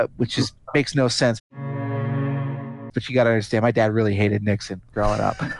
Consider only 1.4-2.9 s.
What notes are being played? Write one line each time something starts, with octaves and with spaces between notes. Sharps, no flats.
A#2 C#3